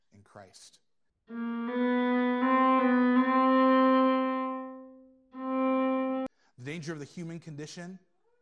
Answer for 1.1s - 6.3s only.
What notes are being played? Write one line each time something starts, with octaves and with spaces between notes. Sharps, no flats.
A#3
B3
C4
B3
C4
C4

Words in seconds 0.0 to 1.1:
in Christ.